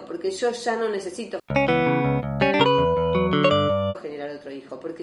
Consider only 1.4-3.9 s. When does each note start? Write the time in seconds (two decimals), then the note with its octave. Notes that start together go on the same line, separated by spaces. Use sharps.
1.50 C#2
1.56 C#4
1.68 E3 B3
1.86 C#3
2.05 C#2
2.23 C#2
2.41 G3 C#4
2.54 D4
2.59 C#3 A#4
2.66 B4
2.78 E2
2.97 E2
3.15 F#3
3.33 D3
3.44 C#5
3.51 G2 D5
3.69 G2